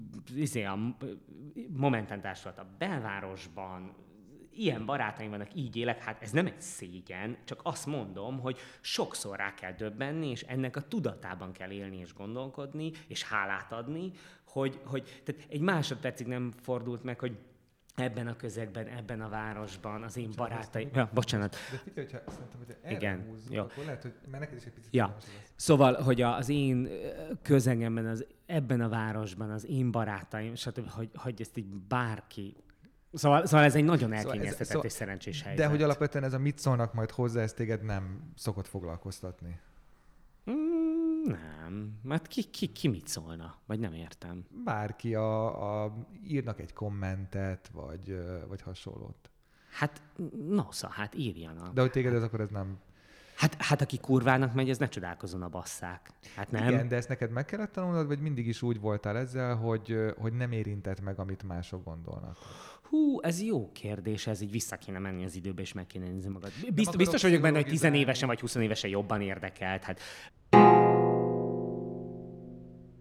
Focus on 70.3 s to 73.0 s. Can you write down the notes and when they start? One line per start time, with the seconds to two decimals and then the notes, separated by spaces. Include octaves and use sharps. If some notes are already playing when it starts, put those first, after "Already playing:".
70.53 B2 F3 G#3 B3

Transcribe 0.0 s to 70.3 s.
izé, a Momentan Társulat a belvárosban, ilyen barátaim vannak, így élek, hát ez nem egy szégyen, csak azt mondom, hogy sokszor rá kell döbbenni, és ennek a tudatában kell élni és gondolkodni, és hálát adni, hogy, hogy tehát egy másodpercig nem fordult meg, hogy ebben a közegben, ebben a városban, az én barátaim... Ja, bocsánat. De figyelj, hogyha szerintem, hogy Igen, húzzuk, jó. akkor lehet, hogy mert neked is egy picit ja. Szóval, hogy az én közegemben, az, ebben a városban, az én barátaim, stb., hogy, hogy ezt így bárki Szóval, szóval ez egy nagyon elkényeztetett szóval szóval, és szerencsés helyzet. De hogy alapvetően ez a mit szólnak majd hozzá, ez téged nem szokott foglalkoztatni? Mm, nem. Mert ki, ki, ki mit szólna? Vagy nem értem. Bárki a, a, írnak egy kommentet, vagy, vagy hasonlót. Hát, nosza, hát írjanak. De hogy téged ez akkor ez nem Hát, hát aki kurvának megy, ez ne csodálkozon a basszák. Hát nem. Igen, de ezt neked meg kellett tanulnod, vagy mindig is úgy voltál ezzel, hogy, hogy nem érintett meg, amit mások gondolnak? Hú, ez jó kérdés, ez így vissza kéne menni az időbe, és meg kéne nézni magad. Bizt, biztos vagyok benne, hogy tizenévesen vagy 20 évesen jobban érdekelt, hát